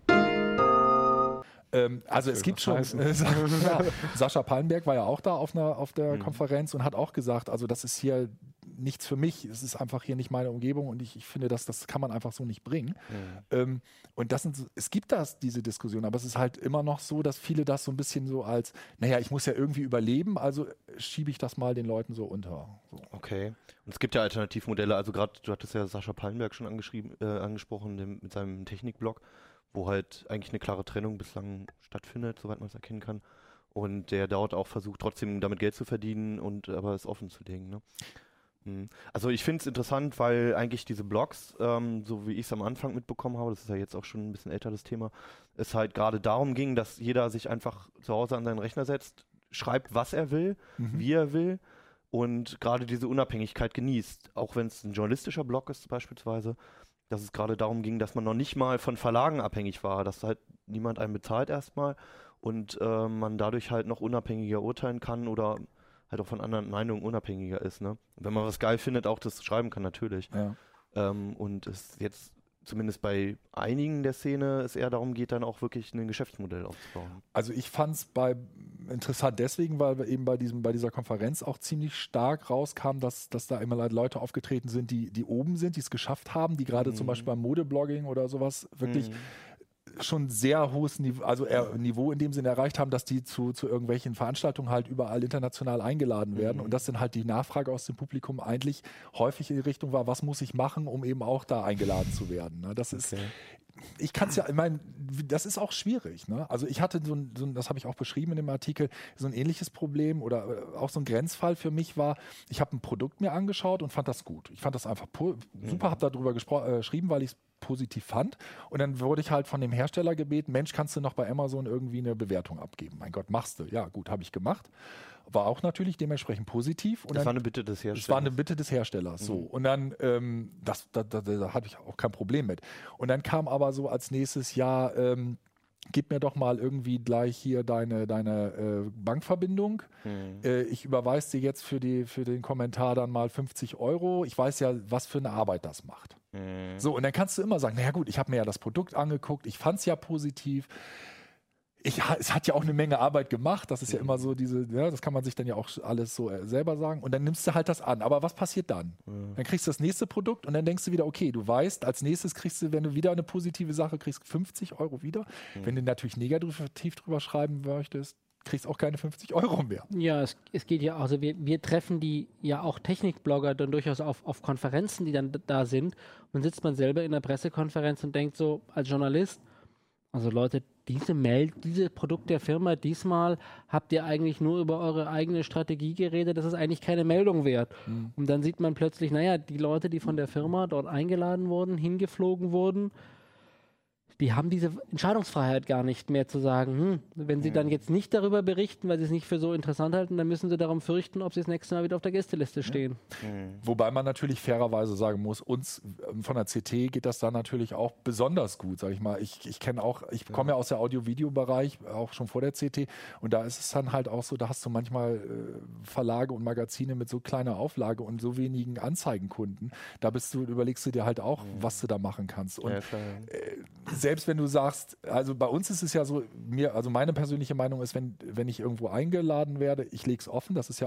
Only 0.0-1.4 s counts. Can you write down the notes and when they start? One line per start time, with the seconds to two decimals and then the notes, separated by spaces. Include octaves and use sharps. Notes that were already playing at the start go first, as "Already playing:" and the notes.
0.09 D#3 G#3 F4
0.58 C3 A#3 D#6